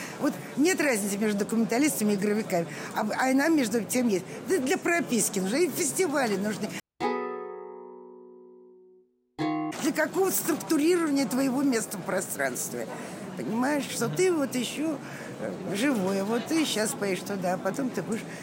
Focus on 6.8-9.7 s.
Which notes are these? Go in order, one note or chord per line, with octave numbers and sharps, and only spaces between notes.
F#3 B3 G#4 A4
D#3 F4 C#5